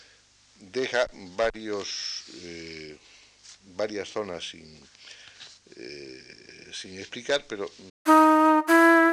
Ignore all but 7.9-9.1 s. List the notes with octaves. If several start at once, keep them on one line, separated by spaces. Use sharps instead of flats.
D#4
E4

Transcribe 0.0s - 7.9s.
Deja eh, varias zonas sin, eh, explicar, pero